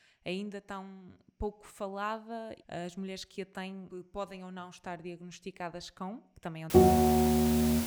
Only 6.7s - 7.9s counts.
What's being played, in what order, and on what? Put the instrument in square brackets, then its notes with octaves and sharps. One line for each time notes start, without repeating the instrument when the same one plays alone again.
[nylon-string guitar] D#2 F#4